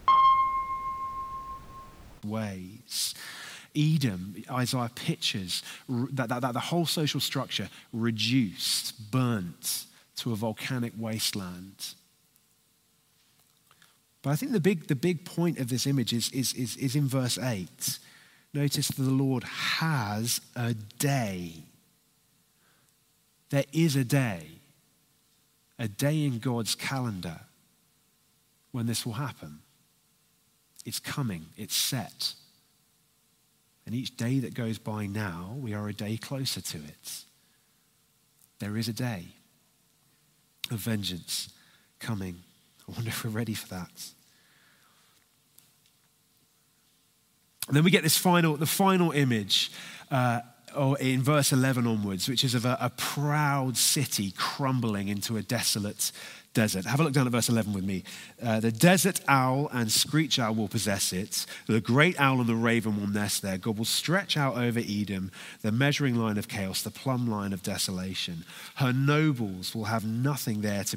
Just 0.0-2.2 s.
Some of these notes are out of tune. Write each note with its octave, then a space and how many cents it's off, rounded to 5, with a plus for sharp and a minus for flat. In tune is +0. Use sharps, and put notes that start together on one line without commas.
C6 +30